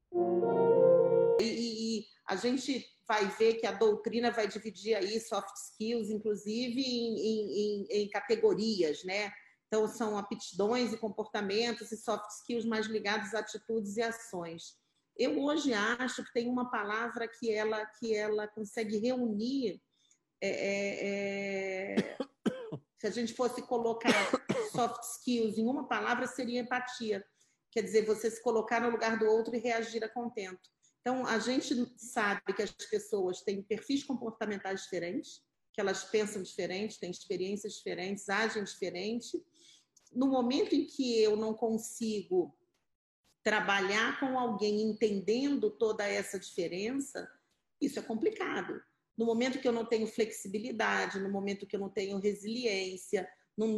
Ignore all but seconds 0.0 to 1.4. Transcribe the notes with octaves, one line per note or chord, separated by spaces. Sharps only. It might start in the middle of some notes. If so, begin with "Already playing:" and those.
A#2 F#3 F4
C3 D#3 F#3 A#4
C#3 F3 C5
C#3 F3 A#4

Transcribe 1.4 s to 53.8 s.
E, e, a gente vai ver que a doutrina vai dividir aí soft skills, inclusive em, em, em, categorias, né? Então são aptidões e comportamentos e soft skills mais ligados a atitudes e ações. Eu hoje acho que tem uma palavra que ela que ela consegue reunir é, é, é, se a gente fosse colocar soft skills em uma palavra, seria empatia. Quer dizer, você se colocar no lugar do outro e reagir a contento. Então, a gente sabe que as pessoas têm perfis comportamentais diferentes, que elas pensam diferente, têm experiências diferentes, agem diferente. No momento em que eu não consigo trabalhar com alguém entendendo toda essa diferença, isso é complicado no momento que eu não tenho flexibilidade, no momento que eu não tenho resiliência, no